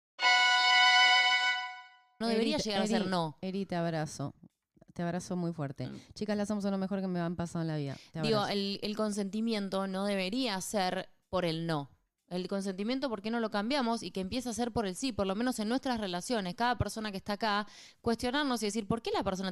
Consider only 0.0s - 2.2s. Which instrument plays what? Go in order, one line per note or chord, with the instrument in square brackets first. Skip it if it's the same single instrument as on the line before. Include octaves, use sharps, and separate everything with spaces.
[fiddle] F#5 B5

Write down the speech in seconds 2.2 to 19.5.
no debería llegar a ser no? Mm. Eri, te abrazo. Te abrazo muy fuerte. Chicas, las son lo mejor que me han pasado en la vida. Te Digo, el consentimiento no debería ser por el no. El consentimiento, ¿por qué no lo cambiamos? Y que empiece a ser por el sí, por lo menos en nuestras relaciones. Cada persona que está acá, cuestionarnos y decir, ¿por qué la persona